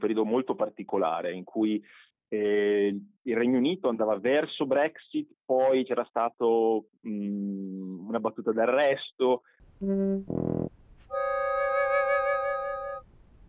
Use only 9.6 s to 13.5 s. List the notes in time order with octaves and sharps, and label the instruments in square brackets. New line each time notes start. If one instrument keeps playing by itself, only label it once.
[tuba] G3
E1
[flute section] C5 C#5 G5 D#6